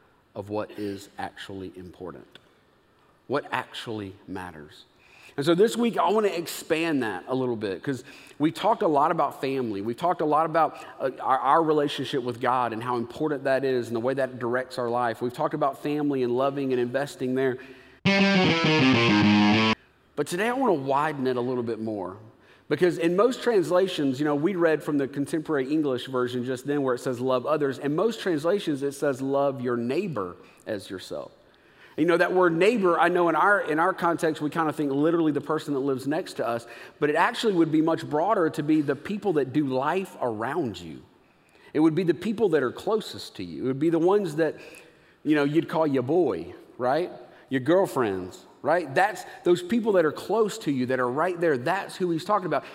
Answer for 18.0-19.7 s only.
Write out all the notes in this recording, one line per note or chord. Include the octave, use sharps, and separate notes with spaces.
G3
G3
F#3
D#3
E3
D#3
C3
A#2
G#2
G#2
A2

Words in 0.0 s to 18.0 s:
of what is actually important, what actually matters. And so this week, I want to expand that a little bit because we talked a lot about family. We've talked a lot about uh, our, our, relationship with God and how important that is and the way that directs our life. We've talked about family and loving and investing there.